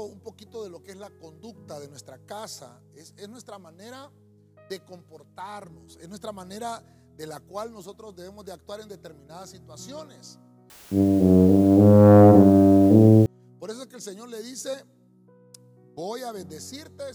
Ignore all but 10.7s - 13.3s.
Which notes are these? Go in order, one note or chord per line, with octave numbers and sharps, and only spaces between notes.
G2
F#2
G2
G#2
G2
A2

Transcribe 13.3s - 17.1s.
Por eso es que el Señor le dice, voy a bendecirte